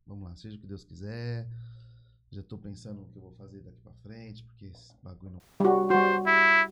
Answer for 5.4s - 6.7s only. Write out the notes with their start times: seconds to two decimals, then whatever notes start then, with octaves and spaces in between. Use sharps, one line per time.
5.60 G3 F#4
5.90 G3 F#4 C5
6.27 E4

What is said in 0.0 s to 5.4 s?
Vamos lá, seja o que Deus quiser. Já tô pensando no que eu vou fazer daqui pra frente, porque esse bagulho não